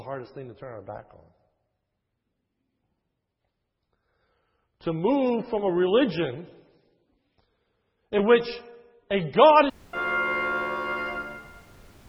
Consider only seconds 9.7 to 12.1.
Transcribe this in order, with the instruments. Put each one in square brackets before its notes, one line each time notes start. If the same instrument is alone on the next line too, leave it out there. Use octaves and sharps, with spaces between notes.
[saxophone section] D2 F3 F5